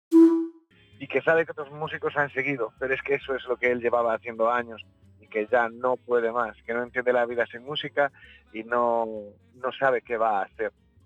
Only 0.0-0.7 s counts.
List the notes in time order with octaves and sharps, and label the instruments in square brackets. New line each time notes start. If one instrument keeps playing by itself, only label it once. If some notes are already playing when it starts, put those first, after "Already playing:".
[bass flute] E4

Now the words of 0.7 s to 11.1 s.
y que sabe que otros músicos han seguido, pero es que eso es lo que él llevaba haciendo años y que ya no puede más, que no entiende la vida sin música y no, no sabe qué va a hacer.